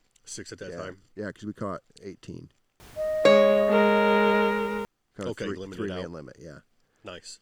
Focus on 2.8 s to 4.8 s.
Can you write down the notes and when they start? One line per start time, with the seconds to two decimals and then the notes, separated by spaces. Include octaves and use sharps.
2.97 D#5
3.25 G#3 C#5
3.69 G#3 A#4